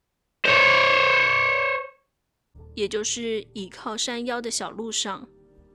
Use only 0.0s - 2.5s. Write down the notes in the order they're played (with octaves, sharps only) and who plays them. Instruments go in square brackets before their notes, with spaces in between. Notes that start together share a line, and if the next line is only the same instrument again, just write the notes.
[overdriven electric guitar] C5 C#5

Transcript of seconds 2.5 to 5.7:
也就是倚靠山腰的小路上，